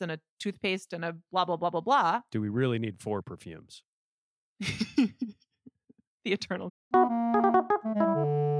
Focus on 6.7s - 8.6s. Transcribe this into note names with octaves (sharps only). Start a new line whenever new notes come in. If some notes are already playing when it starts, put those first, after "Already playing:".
B3 F#4
A#3
G#4
G4
F#4
G#4
A3
G#3
E4
G3
D3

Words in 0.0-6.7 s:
and a toothpaste and a blah, blah, blah, blah, blah. Do we really need four perfumes? the eternal